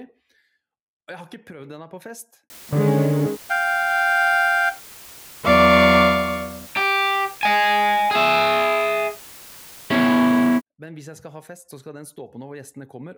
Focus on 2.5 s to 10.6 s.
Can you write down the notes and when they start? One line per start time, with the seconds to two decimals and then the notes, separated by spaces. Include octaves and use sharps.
2.72 D3 D#3 G#3 C#4
3.50 F5 G5
5.44 E2 F#3 D5 F5 C#6 D6
6.77 G4
7.43 D#5 G#5
8.11 G#4 E5
9.90 B3 C#4 E4 G#4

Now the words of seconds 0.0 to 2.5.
Og jeg har ikke prøvd denne på fest,